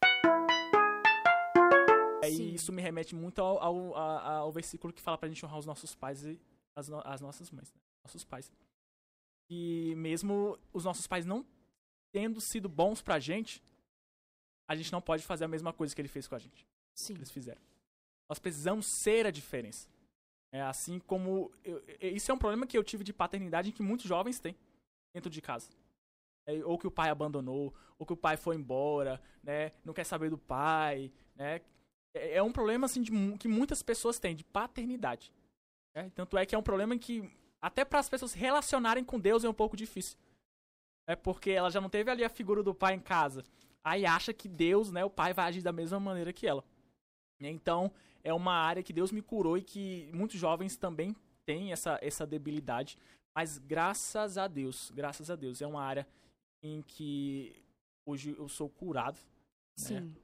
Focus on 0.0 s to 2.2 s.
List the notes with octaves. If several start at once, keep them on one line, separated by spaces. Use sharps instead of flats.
F#5
E4
B5
G#4
A5
F5
F4
C#5
A4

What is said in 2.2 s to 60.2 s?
aí Sim. isso me remete muito ao, ao, a- ao versículo que fala pra gente honrar os nossos pais e as, no- as nossas mães, né? Nossos pais. E mesmo os nossos pais não tendo sido bons pra gente, a gente não pode fazer a mesma coisa que ele fez com a gente Sim. que eles fizeram. Nós precisamos ser a diferença. É assim como. eu- isso é um problema que eu tive de paternidade que muitos jovens têm dentro de casa. É, ou que o pai abandonou, ou que o pai foi embora, né? Não quer saber do pai, né? É, é um problema assim de que muitas pessoas têm de paternidade. Né? Tanto é que é um problema que até para as pessoas se relacionarem com Deus é um pouco difícil. É porque ela já não teve ali a figura do pai em casa. Aí acha que Deus, né, o pai vai agir da mesma maneira que ela. Então, é uma área que Deus me curou e que muitos jovens também têm essa, essa debilidade. Mas graças a Deus, graças a Deus, é uma área em que hoje eu sou curado. né?